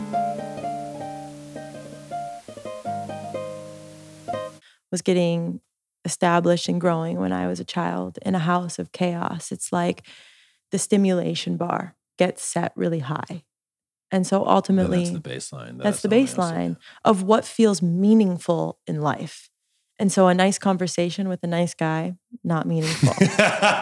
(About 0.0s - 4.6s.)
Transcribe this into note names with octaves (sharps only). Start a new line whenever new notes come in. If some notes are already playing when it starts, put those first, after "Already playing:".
Already playing: D2 D3 G#3 D4
D5 F5
D#5 G5
D#5
D5 F5
G#5
D#5 G5
D#5 G5
C5 D#5
D5
C5 D#5
D5 F5
D#5
D5
C5 D#5
G#2 D#3 G3 D5 F5
D#5 G5
F5
C5 D#5
F5
C5 D#5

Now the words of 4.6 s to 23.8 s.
was getting established and growing when I was a child in a house of chaos, it's like the stimulation bar gets set really high. And so ultimately, that's the baseline. That that's the baseline of what feels meaningful in life. And so a nice conversation with a nice guy, not meaningful.